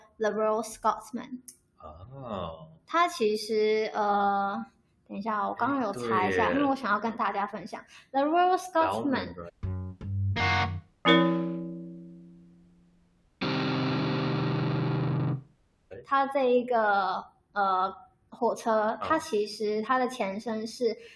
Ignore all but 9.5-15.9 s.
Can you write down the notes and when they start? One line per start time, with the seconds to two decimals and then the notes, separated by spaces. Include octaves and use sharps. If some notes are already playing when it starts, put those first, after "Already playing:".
9.63 F#2
10.01 G2
10.37 F#2 D#3 A#3 F#4
11.05 F3 C4 E4 A#4 C#5
13.42 C3 D#3 G3 C4